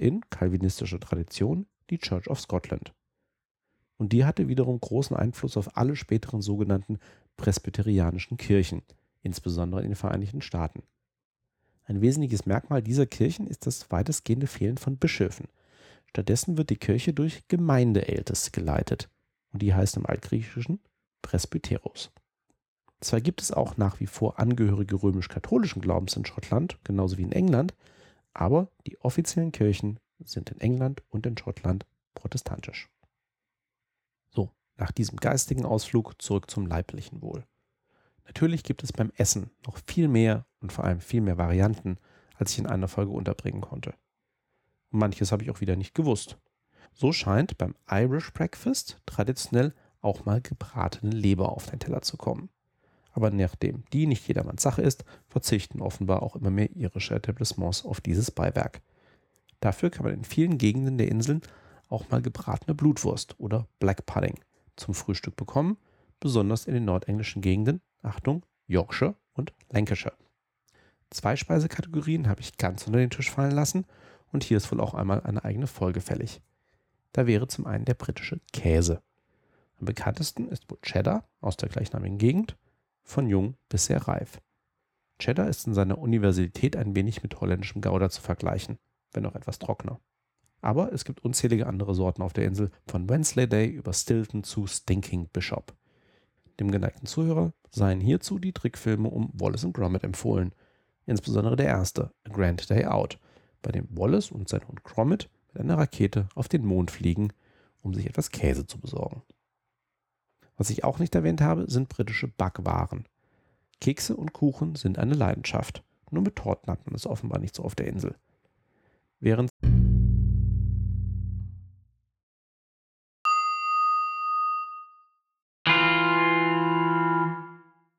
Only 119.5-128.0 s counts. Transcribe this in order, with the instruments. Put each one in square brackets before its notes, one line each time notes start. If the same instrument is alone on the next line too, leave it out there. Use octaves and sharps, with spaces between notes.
[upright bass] A#1 F#2
[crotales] D#6
[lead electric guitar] E3 F4